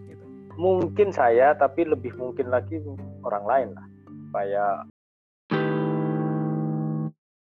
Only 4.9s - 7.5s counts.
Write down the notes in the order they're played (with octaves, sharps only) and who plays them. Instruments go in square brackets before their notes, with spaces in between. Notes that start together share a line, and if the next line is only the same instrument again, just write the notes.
[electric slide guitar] A2 D#3 G4 B4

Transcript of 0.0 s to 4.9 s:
gitu? Mungkin saya, tapi lebih mungkin lagi orang lain lah, supaya